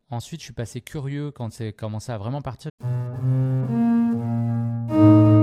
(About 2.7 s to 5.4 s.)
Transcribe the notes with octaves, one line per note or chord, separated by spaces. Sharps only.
B2
C3
A#3
A#2
A2 D#4